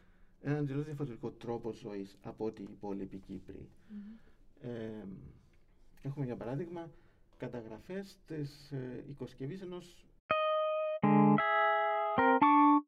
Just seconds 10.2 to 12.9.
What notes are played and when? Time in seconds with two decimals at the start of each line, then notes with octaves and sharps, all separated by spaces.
10.31 D#5
11.03 D3 G#3
11.38 G#4 E5
12.18 C4 A#4
12.42 D4 A5 C#6 D6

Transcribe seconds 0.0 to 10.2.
ένα εντελώς διαφορετικό τρόπο ζωής από ό,τι οι υπόλοιποι Κύπροι. Ε, έχουμε για παράδειγμα καταγραφές της ε, οικοσκευής ενός